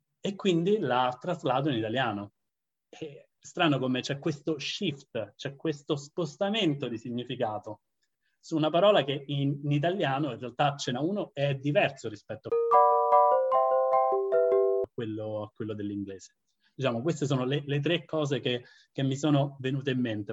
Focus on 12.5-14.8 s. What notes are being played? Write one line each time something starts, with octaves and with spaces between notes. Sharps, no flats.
A#4
D5 F#5 B5 D6
A#4
D5 F#5 B5 D6
C5
E5 G5 C6
C5
E5 G5 C6
G4
B4 E5
G4